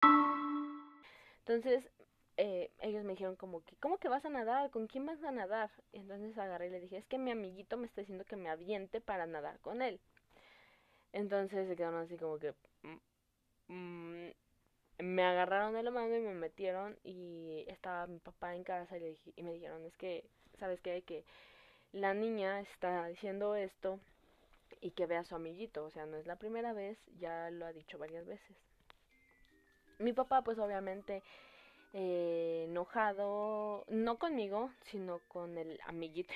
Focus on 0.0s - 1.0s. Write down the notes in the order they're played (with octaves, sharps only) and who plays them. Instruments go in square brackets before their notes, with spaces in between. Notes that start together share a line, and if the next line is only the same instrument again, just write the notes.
[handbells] D4 C6 C#6 E6 B6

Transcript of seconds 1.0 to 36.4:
Entonces eh, ellos me dijeron como que, ¿cómo que vas a nadar? ¿Con quién vas a nadar? Y entonces agarré y le dije, es que mi amiguito me está diciendo que me aviente para nadar con él. Entonces se quedaron así como que... Mm, mm, me agarraron de la mano y me metieron y estaba mi papá en casa y, le dije, me dijeron, es que, ¿sabes qué? La niña está diciendo esto y que vea a su amiguito, o sea, no es la primera vez, ya lo ha dicho varias veces. Mi papá pues obviamente eh, enojado, no conmigo, sino con el amiguito